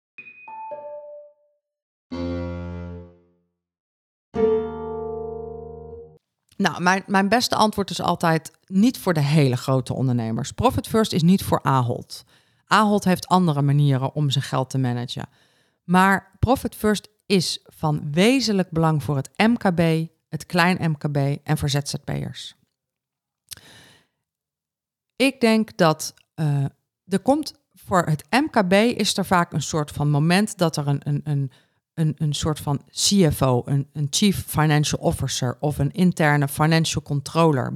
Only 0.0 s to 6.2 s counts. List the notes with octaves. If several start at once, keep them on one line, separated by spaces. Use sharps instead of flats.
D#7
A5
D5
F2 C4
D#2 A#3 A4